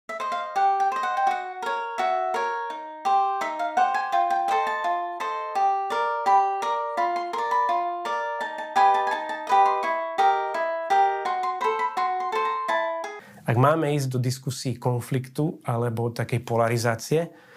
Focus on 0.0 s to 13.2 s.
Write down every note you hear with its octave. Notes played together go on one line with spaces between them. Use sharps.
E5
C5 D#5
F5
G4 F#5
G5
C5 D#5
F#5
G5
F#4 F#5
A#4 C#5
F#4 E5
A#4 C#5
D#4
G4 C5
D#4 E5
F5
G4 C5 F#5
G#5
F4 G5
G5
A4 C5 D#5 G5
A5
F4
A4 C5 D#5
G4
A#4 D5
G4 B5
A#4 D5 A#5
F4 B5
C6
A#4 C6
D5
B5
F4
A#4 D5
D#4 A5
A5
G4 B4 D#5 G#5
A5
G#5
D#4 A5
A5
G4 B4 D#5
C6
E4 C#6
G4 A#4 D#5
E4
G4 A#4 D#5
F#4 C6
C6
A4 C5 B5
B5
F#4 C6
C6
A4 C5
A#5
E4 A5
G#4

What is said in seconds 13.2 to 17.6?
ak máme ísť do diskusí konfliktu alebo takej polarizácie,